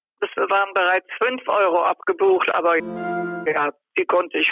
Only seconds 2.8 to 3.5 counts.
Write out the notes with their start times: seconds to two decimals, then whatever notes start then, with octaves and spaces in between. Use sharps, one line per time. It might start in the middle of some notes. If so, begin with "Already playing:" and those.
Already playing: F3 A3 E4
2.95 F4 F5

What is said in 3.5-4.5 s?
ja, die konnte ich